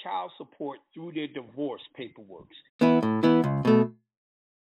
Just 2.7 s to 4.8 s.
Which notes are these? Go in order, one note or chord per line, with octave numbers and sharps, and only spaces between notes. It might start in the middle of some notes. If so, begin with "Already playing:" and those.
E3 B3 E4
A2
E3 B3 E4
C#2
B2 A3